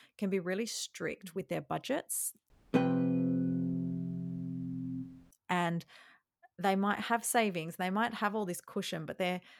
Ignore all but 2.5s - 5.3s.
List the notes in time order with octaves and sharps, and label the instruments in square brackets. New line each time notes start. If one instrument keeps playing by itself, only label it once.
[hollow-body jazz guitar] C3 F3 B4 G5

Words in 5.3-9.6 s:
and they might have savings, they might have all this cushion, but they're